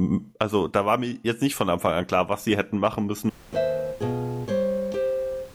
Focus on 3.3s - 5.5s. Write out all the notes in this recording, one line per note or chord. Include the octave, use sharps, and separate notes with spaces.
D#2 B4 C5 E5
B2 F4 G#4
G3 C5 C#5
G4 C5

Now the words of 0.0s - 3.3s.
also da war mir jetzt nicht von Anfang an klar, was sie hätten machen müssen,